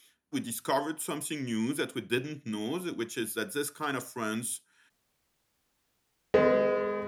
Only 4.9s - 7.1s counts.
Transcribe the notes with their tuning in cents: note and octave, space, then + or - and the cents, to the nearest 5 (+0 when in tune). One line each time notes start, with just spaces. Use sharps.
G#3 +0 B3 +45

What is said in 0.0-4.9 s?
we discovered something new that we didn't know, which is that this kind of funds